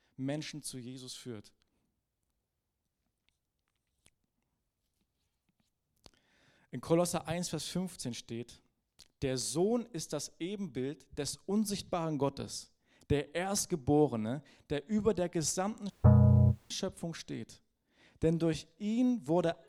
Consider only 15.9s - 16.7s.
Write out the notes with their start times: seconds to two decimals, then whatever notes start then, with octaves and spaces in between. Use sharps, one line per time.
16.04 F#2 B2 G#3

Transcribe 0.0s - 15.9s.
Menschen zu Jesus führt. In Kolosser 1, Vers 15 steht, der Sohn ist das Ebenbild des unsichtbaren Gottes, der Erstgeborene, der über der gesamten